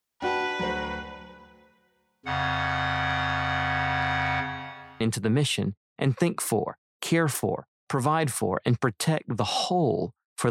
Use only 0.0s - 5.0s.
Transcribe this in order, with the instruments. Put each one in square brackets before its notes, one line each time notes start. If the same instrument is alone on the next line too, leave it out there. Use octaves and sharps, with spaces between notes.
[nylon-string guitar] D4 F#4 [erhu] B4 [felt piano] G5 A5
[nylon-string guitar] D2 [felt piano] F#3 F#4 C5
[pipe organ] F2 C#3 F#5